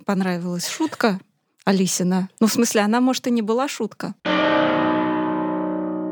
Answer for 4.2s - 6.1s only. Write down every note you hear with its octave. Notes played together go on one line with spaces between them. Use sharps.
F#3 D#4 F#4 D5